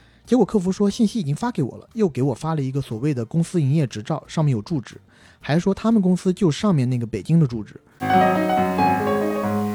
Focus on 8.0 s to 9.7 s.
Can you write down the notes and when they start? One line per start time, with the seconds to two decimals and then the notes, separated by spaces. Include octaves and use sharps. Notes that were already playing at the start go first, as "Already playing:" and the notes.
Already playing: G#1
8.10 F#3 F#5
8.21 D#5
8.35 D#4
8.49 F#5
8.57 F#2
8.78 G#1 G#5
9.00 G#3
9.07 C#5
9.21 D#4
9.30 D#5
9.36 C#5
9.43 G#2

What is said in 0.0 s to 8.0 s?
结果客服说信息已经发给我了，又给我发了一个所谓的公司营业执照，上面有住址，还说他们公司就上面那个北京的住址。